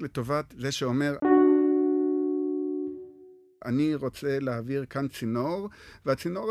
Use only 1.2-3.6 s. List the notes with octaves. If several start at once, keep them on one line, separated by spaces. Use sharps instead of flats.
D4 F#4